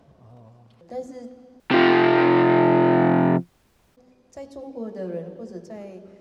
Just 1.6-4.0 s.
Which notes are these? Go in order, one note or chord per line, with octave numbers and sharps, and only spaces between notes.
C3 F3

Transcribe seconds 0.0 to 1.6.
哦。但是